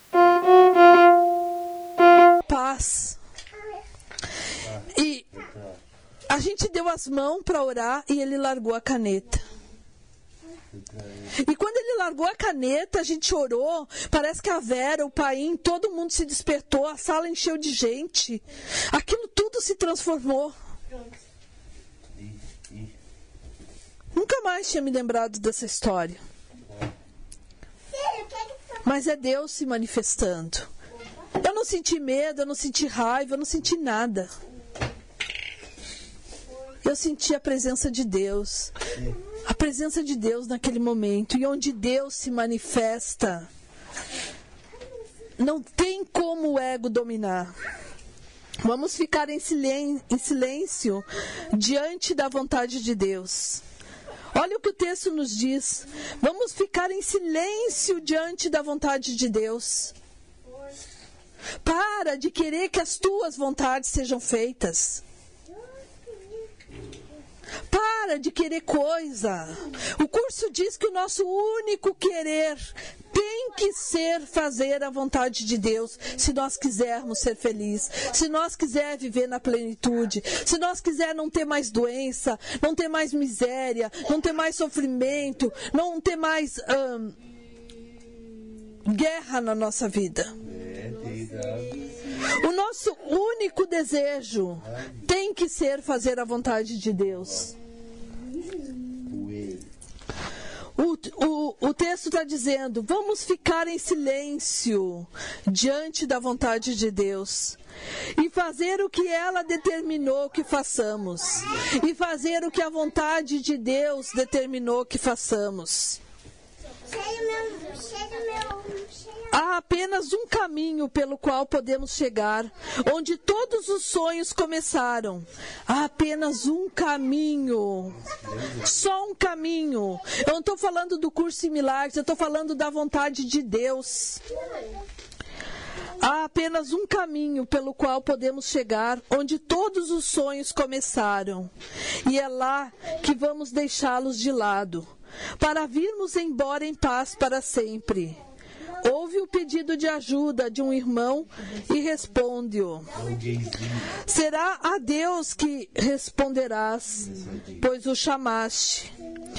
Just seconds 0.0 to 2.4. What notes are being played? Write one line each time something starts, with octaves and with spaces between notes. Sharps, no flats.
F4
F#4
F4
F4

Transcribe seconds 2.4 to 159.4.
paz. E a gente deu as mãos para orar e ele largou a caneta. E quando ele largou a caneta, a gente orou. Parece que a Vera, o Paim, todo mundo se despertou, a sala encheu de gente. Aquilo tudo se transformou. Nunca mais tinha me lembrado dessa história. Mas é Deus se manifestando. Eu não senti medo, eu não senti raiva, eu não senti nada. Eu senti a presença de Deus. A presença de Deus naquele momento. E onde Deus se manifesta, não tem como o ego dominar. Vamos ficar em silêncio diante da vontade de Deus. Olha o que o texto nos diz. Vamos ficar em silêncio diante da vontade de Deus. Para de querer que as tuas vontades sejam feitas. Para de querer coisa. O curso diz que o nosso único querer tem que ser fazer a vontade de Deus, se nós quisermos ser felizes, se nós quisermos viver na plenitude, se nós quisermos não ter mais doença, não ter mais miséria, não ter mais sofrimento, não ter mais hum, guerra na nossa vida. O nosso único desejo tem que ser fazer a vontade de Deus. O, o, o texto está dizendo: vamos ficar em silêncio diante da vontade de Deus e fazer o que ela determinou que façamos, e fazer o que a vontade de Deus determinou que façamos. Há apenas um caminho pelo qual podemos chegar, onde todos os sonhos começaram. Há apenas um caminho. Só um caminho. Eu não estou falando do curso similar, eu estou falando da vontade de Deus. Há apenas um caminho pelo qual podemos chegar onde todos os sonhos começaram, e é lá que vamos deixá-los de lado, para virmos embora em paz para sempre. Ouve o pedido de ajuda de um irmão e responde-o. Será a Deus que responderás, pois o chamaste.